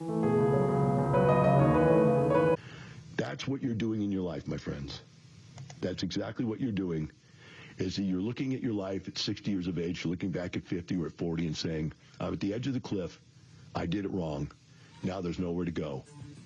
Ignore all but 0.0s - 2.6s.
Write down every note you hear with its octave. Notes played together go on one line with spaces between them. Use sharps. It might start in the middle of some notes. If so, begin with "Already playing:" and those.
Already playing: E3
A3
B2 G#4
C#2
F#3
C#2
B2
C#2
F#3 B4
C#2 D#5
C#3 D#5
D#2 C#5
E3 B4
A3
C#3
D#2
C#5
E3 B4